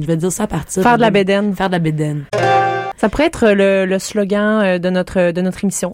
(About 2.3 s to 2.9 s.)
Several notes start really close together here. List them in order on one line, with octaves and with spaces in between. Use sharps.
G#3 F3 G4